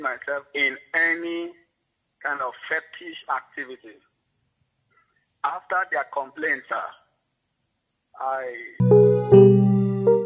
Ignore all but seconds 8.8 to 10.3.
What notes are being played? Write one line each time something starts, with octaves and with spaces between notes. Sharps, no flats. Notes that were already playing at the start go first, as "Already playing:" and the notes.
Already playing: B2 F#3 B4
G#4
B2 G3 G4
A#4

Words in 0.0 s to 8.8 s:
myself in any kind of fetish activity. After their complaints, sir, I